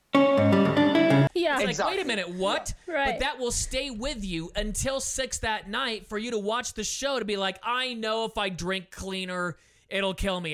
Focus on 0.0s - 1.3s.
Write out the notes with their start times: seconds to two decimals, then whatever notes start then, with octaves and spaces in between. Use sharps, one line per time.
0.15 C#4
0.37 G#2
0.52 G3
0.65 D2
0.77 D4
0.95 E4
1.10 C#3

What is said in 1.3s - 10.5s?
Yeah. It's like, wait a minute, what? Right. But that will stay with you until six that night for you to watch the show to be like, I know if I drink cleaner, it'll kill me.